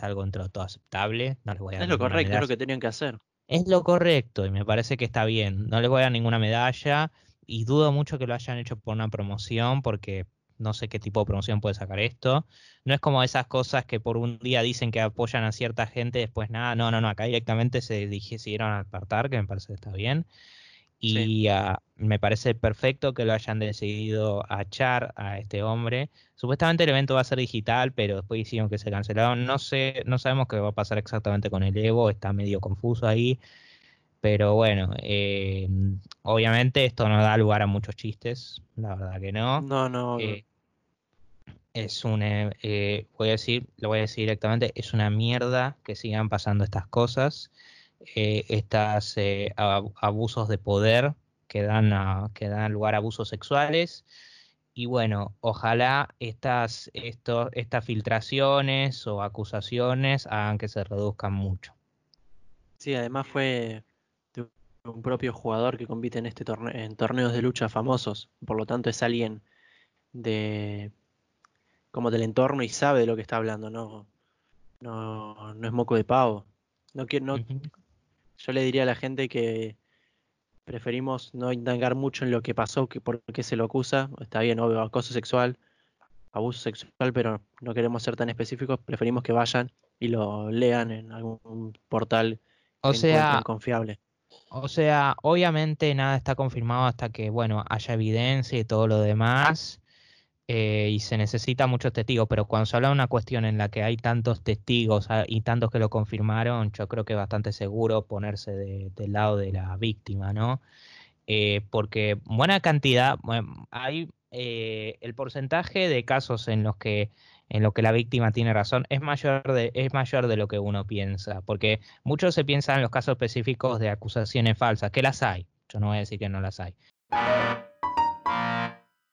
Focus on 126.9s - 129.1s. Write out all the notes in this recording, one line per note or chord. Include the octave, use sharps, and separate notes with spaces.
A#2 G3 B3 G#5
D#5
D5
B5
A#5
A#2 F3 A#3 B5